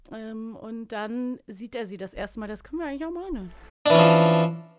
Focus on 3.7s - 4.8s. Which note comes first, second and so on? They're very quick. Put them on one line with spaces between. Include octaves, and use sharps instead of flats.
D4 E3 C#4 F3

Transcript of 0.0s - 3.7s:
Ähm, und dann sieht er sie das erste Mal. Das können wir eigentlich auch mal anhören.